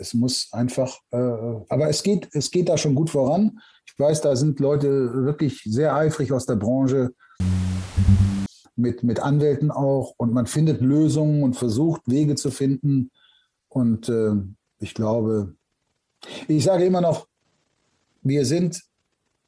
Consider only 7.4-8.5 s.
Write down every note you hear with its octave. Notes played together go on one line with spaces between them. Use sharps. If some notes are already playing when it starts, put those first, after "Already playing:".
Already playing: F#2
G2
G2
G2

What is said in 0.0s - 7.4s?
Es muss einfach, äh, aber es geht, es geht da schon gut voran. Ich weiß, da sind Leute wirklich sehr eifrig aus der Branche,